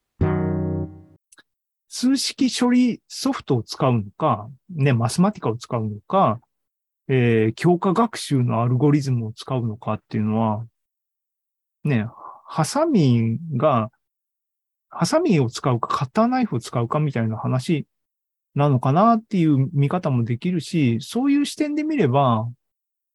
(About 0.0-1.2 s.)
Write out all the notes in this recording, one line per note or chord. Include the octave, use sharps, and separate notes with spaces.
F#2 D#3 F#3